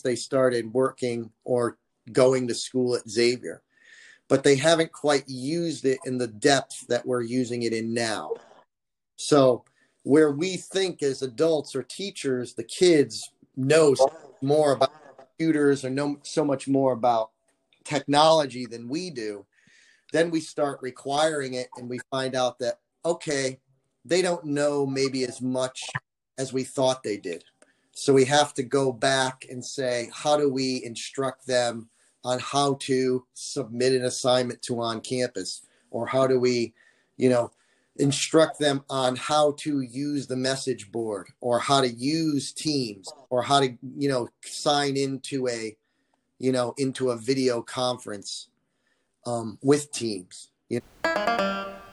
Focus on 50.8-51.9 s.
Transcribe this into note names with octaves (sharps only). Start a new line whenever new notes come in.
E4
G#3
A#3
G3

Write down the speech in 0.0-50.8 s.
they started working or going to school at xavier but they haven't quite used it in the depth that we're using it in now. So, where we think as adults or teachers, the kids know more about computers or know so much more about technology than we do, then we start requiring it and we find out that, okay, they don't know maybe as much as we thought they did. So we have to go back and say, how do we instruct them on how to submit an assignment to on campus or how do we you know instruct them on how to use the message board or how to use teams or how to you know sign into a you know into a video conference um, with teams you